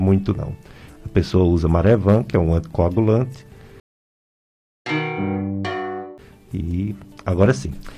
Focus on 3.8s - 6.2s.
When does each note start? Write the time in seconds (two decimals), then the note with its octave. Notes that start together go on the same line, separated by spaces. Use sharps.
4.86 B2 D#3
5.18 G2
5.65 G2 F#4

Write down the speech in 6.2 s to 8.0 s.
e agora sim.